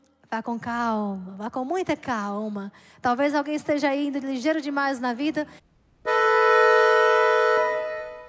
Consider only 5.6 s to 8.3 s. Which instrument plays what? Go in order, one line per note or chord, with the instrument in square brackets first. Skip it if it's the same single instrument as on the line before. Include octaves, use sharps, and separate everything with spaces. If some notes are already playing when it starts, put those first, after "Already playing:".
[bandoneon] A4 B4 D#5